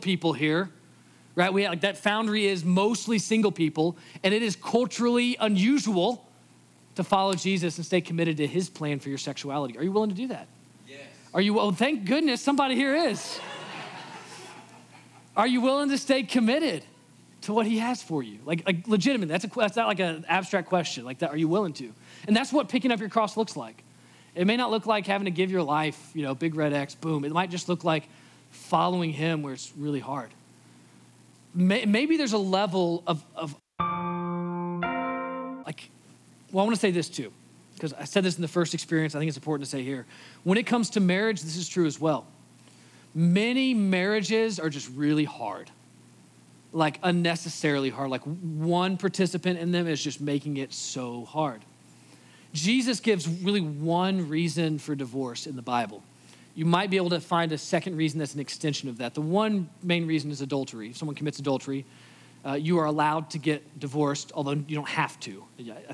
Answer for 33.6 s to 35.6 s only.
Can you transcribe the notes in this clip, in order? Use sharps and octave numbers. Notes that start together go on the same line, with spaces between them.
F3 D6
C4 A#4 F5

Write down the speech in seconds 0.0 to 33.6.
people here right? We have, like that foundry is mostly single people, and it is culturally unusual to follow Jesus and stay committed to his plan for your sexuality. Are you willing to do that? Yes. Are you, well, thank goodness somebody here is. Are you willing to stay committed to what he has for you? Like, like legitimate. That's, a, that's not like an abstract question. Like that, are you willing to? And that's what picking up your cross looks like. It may not look like having to give your life, you know, big red X, boom. It might just look like following him where it's really hard. Maybe there's a level of, of